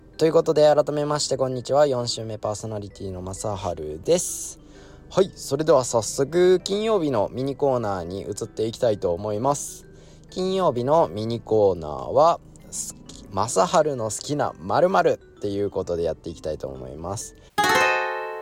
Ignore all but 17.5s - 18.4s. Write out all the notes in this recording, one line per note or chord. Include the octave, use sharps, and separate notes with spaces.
G#4
F#4
A4
C5
D#5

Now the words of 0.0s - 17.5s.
ということで改めましてこんにちは。4週目パーソナリティの正春です。はい。それでは早速金曜日のミニコーナーに移っていきたいと思います。金曜日のミニコーナーは正春の好きな〇〇。っていうことでやっていきたいと思います。